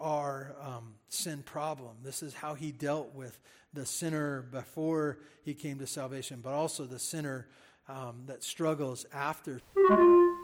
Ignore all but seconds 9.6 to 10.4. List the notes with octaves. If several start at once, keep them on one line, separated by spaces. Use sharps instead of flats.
G4
F#4
G#3
F4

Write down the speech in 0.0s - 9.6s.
our um, sin problem. This is how he dealt with the sinner before he came to salvation, but also the sinner um, that struggles after